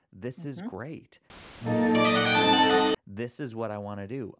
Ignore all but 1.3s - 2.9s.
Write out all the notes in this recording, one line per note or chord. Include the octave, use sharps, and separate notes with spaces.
A#2 F#3 A#3 D#4 A4
D5
D#5
F#5
G5
G3 C4 D#4 A4 A5
F#5
D#5